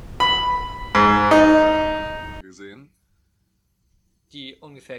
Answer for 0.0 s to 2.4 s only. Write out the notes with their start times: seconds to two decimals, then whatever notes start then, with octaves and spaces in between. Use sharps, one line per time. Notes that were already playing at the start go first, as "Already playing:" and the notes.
0.20 B5
0.95 G#2
1.31 D#4